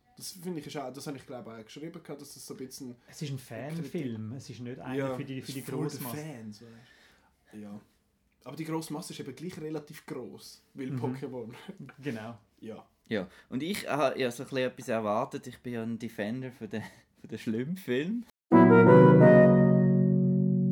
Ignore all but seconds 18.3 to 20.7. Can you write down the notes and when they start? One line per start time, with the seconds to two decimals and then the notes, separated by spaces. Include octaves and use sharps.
18.51 A#2 F#3 B3 E4
18.69 A#4
18.86 C3 D#3 F#3 B4
19.20 C#3 F#3 A#3 D#5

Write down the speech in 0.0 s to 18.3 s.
Das finde ich ist auch, das habe ich glaube auch geschrieben, gehabt, dass das so ein bisschen Es ist ein Fanfilm, es ist nicht einer Ja, für die, für die Grossmasse. Fans, weißt. Ja. Aber die grosse Masse ist eben gleich relativ gross, weil Mhm. Pokémon. Genau. Ja. Ja, und ich habe ja so ein bisschen etwas erwartet. Ich bin ja ein Defender für den, für den Schlimmfilm.